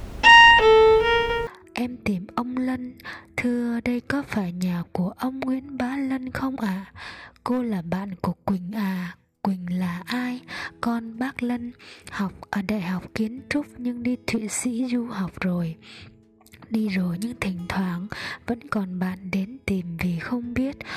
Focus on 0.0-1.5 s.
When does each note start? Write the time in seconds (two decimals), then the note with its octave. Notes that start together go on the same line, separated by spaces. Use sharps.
0.24 A#5
0.61 A4
1.02 A#4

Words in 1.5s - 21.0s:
Em tìm ông lân. Thưa, đây có phải nhà của ông nguyễn bá lân không ạ? À? cô là bạn của quỳnh à? Quỳnh là ai? Con bác Lân học ở đại học kiến trúc nhưng đi Thụy Sĩ du học rồi. Đi rồi nhưng thỉnh thoảng vẫn còn bạn đến tìm vì không biết.